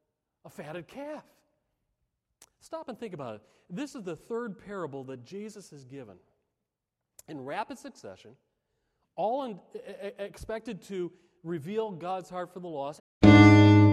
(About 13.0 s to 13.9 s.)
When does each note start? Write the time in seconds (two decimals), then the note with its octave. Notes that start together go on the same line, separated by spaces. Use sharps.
13.23 G#2 D4